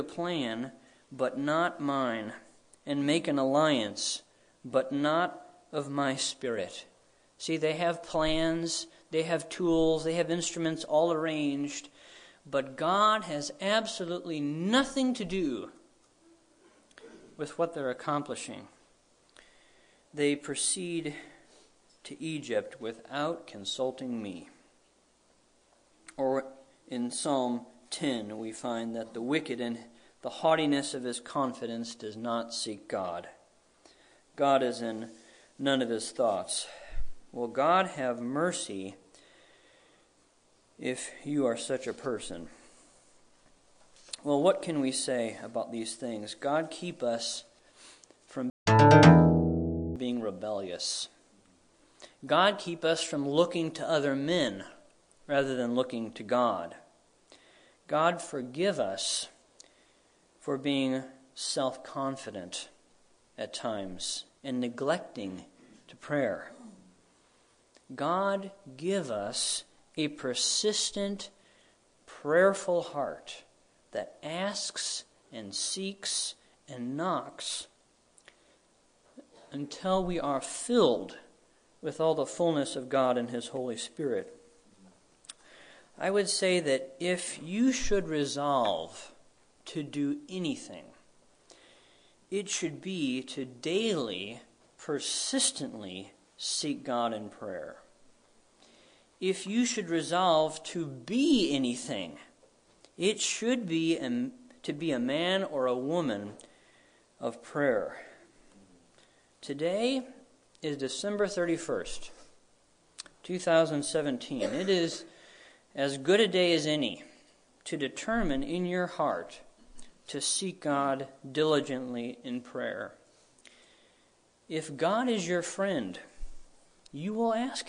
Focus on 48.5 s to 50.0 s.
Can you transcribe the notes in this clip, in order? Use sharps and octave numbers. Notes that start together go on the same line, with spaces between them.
A2
D3
D#3
E2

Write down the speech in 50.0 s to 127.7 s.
being rebellious. God keep us from looking to other men rather than looking to God. God forgive us for being self confident at times and neglecting to prayer. God give us a persistent, prayerful heart that asks and seeks and knocks until we are filled with all the fullness of God and His Holy Spirit. I would say that if you should resolve to do anything, it should be to daily, persistently seek God in prayer. If you should resolve to be anything, it should be to be a man or a woman of prayer. Today is December 31st, 2017. It is as good a day as any to determine in your heart to seek God diligently in prayer. If God is your friend, you will ask